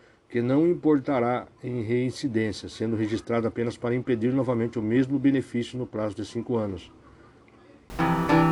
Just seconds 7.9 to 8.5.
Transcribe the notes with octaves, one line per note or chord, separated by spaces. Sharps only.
F2 C3 E3
C3 E3 D4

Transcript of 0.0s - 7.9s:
que não importará em reincidência, sendo registrada apenas para impedir novamente o mesmo benefício no prazo de cinco anos.